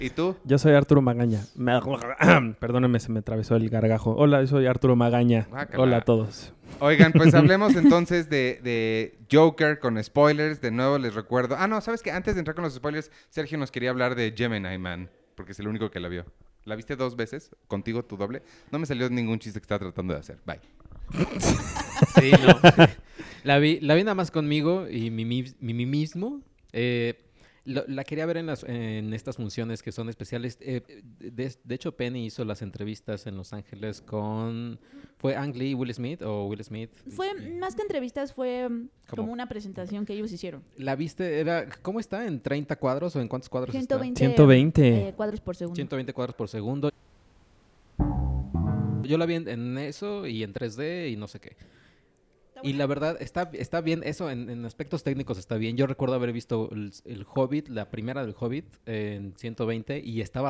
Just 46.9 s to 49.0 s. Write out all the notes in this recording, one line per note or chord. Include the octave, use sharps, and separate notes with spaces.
G1 B2 F#3 D4
C2
E2
G#2 B2 D3 D#3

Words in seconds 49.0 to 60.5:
Yo la vi en, en eso y en 3D y no sé qué. Y la verdad, está, está bien, eso en, en aspectos técnicos está bien. Yo recuerdo haber visto el, el Hobbit, la primera del Hobbit, en 120 y estaba